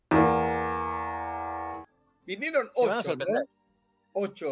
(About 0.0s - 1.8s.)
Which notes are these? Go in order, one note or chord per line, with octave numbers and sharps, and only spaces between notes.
E2 A#3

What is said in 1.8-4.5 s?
Vinieron Se van a ocho. Ocho.